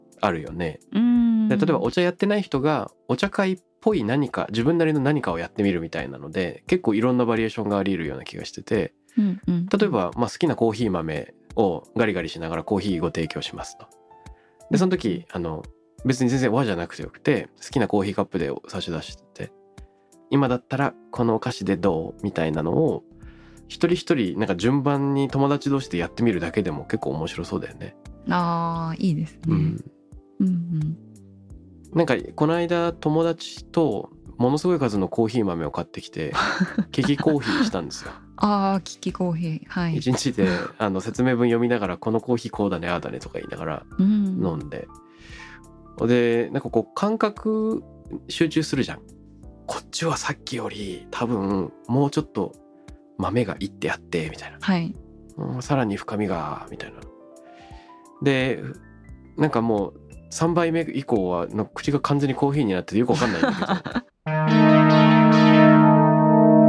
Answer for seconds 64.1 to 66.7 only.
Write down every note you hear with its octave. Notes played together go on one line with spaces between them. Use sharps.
D#3
A3 D#4
D#3
A3 D#4
D#3
A3 D#4
D#3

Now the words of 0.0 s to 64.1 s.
あるよね。うん。で例えばお茶やってない人がお茶会っぽい何か自分なりの何かをやってみるみたいなので結構いろんなバリエーションがあり得るような気がしててうんうん例えば、まあ、好きなコーヒー豆をガリガリしながらコーヒーご提供しますと。でその時あの別に全然和じゃなくてよくて好きなコーヒーカップで差し出してて今だったらこのお菓子でどうみたいなのを一人一人なんか順番に友達同士でやってみるだけでも結構面白そうだよね。あーいいですね、うんうんうんなんかこの間友達とものすごい数のコーヒー豆を買ってきてケキコーヒーしたんですよ。ああキキコーヒーはい、一日であの説明文読みながらこのコーヒーこうだねああだねとか言いながらうん、飲んで、でなんかこう感覚集中するじゃん。こっちはさっきより多分もうちょっと豆がいってあってみたいな、はい。うんさらに深みがみたいな。で なんかもう3杯目以降は口が完全にコーヒーになっててよくわかんないんだけど。